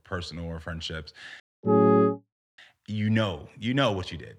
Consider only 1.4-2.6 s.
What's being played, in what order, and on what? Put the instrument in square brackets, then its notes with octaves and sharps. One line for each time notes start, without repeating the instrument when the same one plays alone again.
[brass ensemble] A2 F#3 C#4 G#4